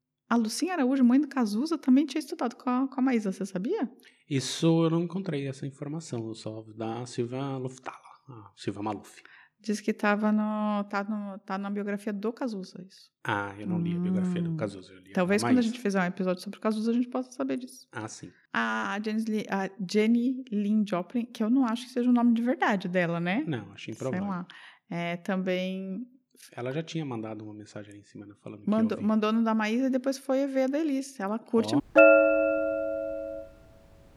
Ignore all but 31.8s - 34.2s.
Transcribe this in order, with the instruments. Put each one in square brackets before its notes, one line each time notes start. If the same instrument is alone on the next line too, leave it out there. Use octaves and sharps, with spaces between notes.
[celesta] D#4 C#5 E5 F6 E7